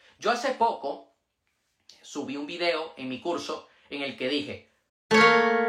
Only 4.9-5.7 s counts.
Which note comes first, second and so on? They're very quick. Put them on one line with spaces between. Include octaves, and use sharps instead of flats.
A3 C#5 A#4 A#3